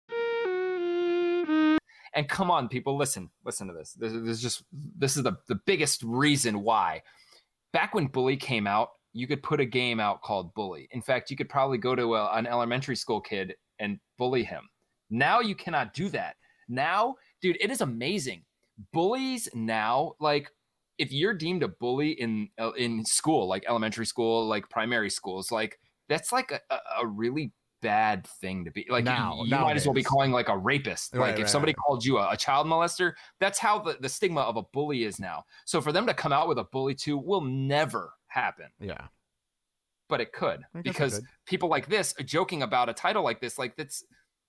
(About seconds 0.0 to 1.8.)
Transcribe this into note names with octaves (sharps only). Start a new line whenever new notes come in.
A#4
F#4
F4
D#4